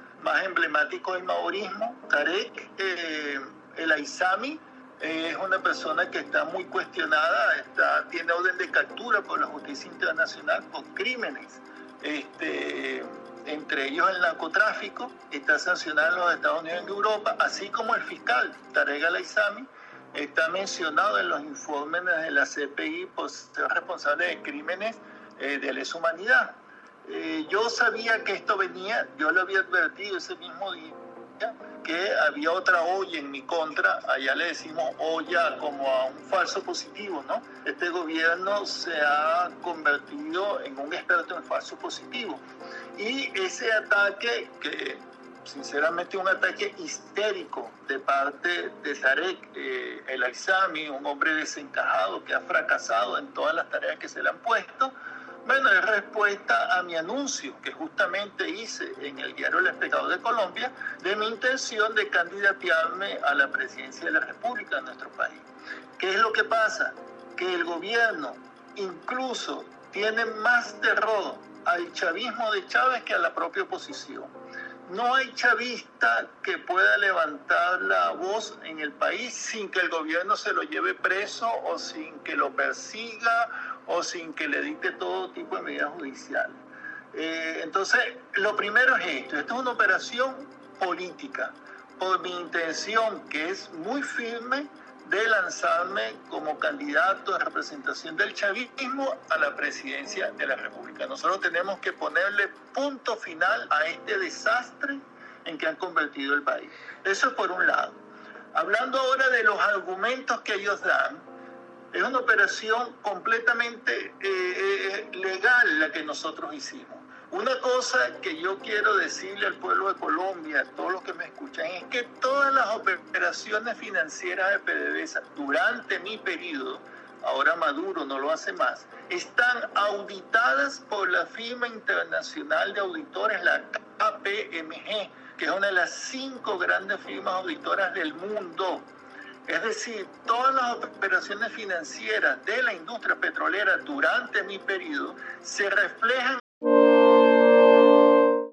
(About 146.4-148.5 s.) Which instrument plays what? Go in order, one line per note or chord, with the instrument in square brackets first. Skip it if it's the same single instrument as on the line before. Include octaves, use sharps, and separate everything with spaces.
[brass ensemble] A#3 D4 A#4 C5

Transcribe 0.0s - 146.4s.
más emblemáticos del maorismo. Tarek eh, El Aizami es una persona que está muy cuestionada, está, tiene orden de captura por la justicia internacional por crímenes, este, entre ellos el narcotráfico, está sancionado en los Estados Unidos y en Europa, así como el fiscal Tarek El Aizami está mencionado en los informes de la CPI por ser responsable de crímenes eh, de lesa humanidad. Eh, yo sabía que esto venía, yo lo había advertido ese mismo día, que había otra olla en mi contra, allá le decimos olla como a un falso positivo, ¿no? Este gobierno se ha convertido en un experto en falso positivo. Y ese ataque que sinceramente un ataque histérico de parte de Tarek eh, El Aizami, un hombre desencajado que ha fracasado en todas las tareas que se le han puesto. Bueno, es respuesta a mi anuncio que justamente hice en el diario El Espectador de Colombia de mi intención de candidatearme a la presidencia de la República de nuestro país. ¿Qué es lo que pasa? Que el gobierno incluso tiene más terror al chavismo de Chávez que a la propia oposición no hay chavista que pueda levantar la voz en el país sin que el gobierno se lo lleve preso o sin que lo persiga o sin que le dicte todo tipo de medidas judiciales. Eh, entonces, lo primero es esto, esto es una operación política, por mi intención que es muy firme de lanzarme como candidato de representación del chavismo a la presidencia de la República. Nosotros tenemos que ponerle punto final a este desastre en que han convertido el país. Eso es por un lado. Hablando ahora de los argumentos que ellos dan, es una operación completamente eh, eh, legal la que nosotros hicimos. Una cosa que yo quiero decirle al pueblo de Colombia, a todos los que me escuchan, es que todas las operaciones financieras de PDVSA durante mi periodo, ahora Maduro no lo hace más, están auditadas por la firma internacional de auditores, la KPMG, que es una de las cinco grandes firmas auditoras del mundo. Es decir, todas las operaciones financieras de la industria petrolera durante mi periodo se reflejan